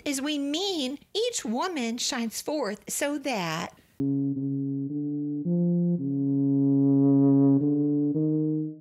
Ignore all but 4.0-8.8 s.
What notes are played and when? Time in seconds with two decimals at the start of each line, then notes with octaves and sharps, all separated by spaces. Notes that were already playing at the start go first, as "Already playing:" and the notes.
Already playing: C#3
4.36 C#3
4.90 D3
5.45 F3
5.99 C#3
7.61 D3
8.14 D#3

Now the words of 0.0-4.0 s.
is we mean each woman shines forth so that